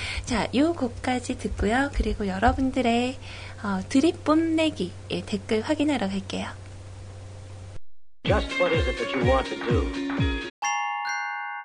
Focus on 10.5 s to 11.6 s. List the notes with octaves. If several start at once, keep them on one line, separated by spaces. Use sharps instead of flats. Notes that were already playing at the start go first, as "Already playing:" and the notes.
G#5 A#5 C#6 A6 C7 F7
F#6 G6 C7